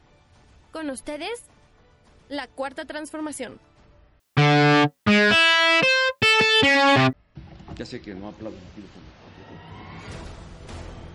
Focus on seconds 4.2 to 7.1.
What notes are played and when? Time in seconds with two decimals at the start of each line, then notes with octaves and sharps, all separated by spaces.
4.38 D3
5.08 G#3
5.32 E4
5.83 C5
6.23 A4
6.41 A4
6.63 C#4
6.96 C3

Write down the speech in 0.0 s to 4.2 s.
Con ustedes, la cuarta transformación.